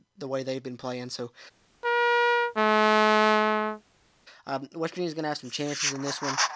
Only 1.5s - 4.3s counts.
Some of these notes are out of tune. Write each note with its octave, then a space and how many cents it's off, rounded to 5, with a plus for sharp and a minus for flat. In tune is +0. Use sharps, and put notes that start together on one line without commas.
A#4 +45
A3 -45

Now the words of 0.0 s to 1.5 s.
the way they've been playing. So